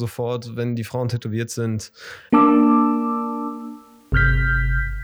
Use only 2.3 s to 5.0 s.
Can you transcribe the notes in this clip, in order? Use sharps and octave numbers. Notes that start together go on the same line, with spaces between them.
A#3 D4 A5 D6 E6
G1 C3 F6 G6 B6